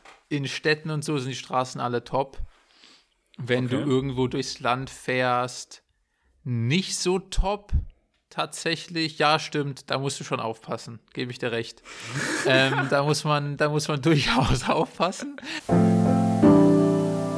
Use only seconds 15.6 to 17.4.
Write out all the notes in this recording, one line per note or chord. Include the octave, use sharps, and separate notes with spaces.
A2 F3 C4
C4
C3 E3 G3 D4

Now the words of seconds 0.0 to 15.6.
in Städten und so sind die Straßen alle top. Wenn Okay. du irgendwo durchs Land fährst, nicht so top. Tatsächlich, ja, stimmt, da musst du schon aufpassen, gebe ich dir recht. ähm, da muss man, da muss man durchaus aufpassen.